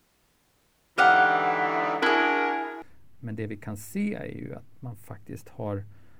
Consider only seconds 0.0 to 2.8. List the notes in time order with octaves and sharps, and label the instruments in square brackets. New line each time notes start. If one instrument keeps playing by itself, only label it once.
[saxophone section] G#2 D3 E3 [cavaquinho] G4 F5 F#5
[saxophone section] D4 F#4 A#4 [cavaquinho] E4 G#4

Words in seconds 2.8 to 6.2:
Men det vi kan se är ju att man faktiskt har